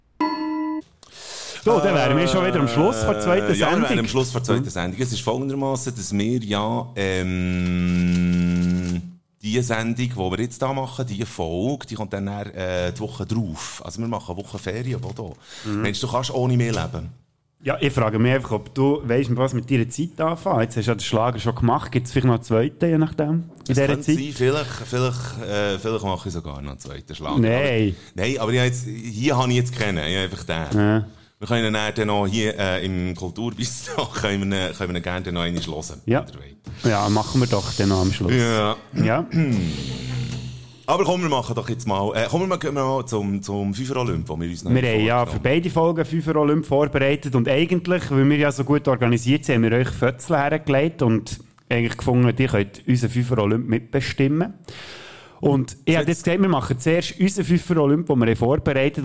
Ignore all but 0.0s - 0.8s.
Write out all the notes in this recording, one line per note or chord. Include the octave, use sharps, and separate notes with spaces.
D#4 B5